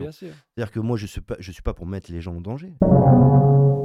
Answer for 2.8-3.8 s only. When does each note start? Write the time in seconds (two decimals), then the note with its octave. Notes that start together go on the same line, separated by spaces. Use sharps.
2.81 F#3
2.91 C#3
3.01 C3
3.11 B3
3.21 C#3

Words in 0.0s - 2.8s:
bien sûr. C'est-à-dire que moi, je suis pas, je suis pas pour mettre les gens en danger.